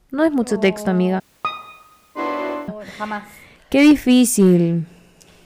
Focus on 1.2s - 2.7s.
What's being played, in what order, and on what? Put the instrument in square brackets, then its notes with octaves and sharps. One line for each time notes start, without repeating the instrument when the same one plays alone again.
[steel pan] D#6
[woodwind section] D#2 B3 C6 [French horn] D4 [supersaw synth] E4 F#4 B4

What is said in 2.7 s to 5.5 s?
No, Jamás. Qué difícil.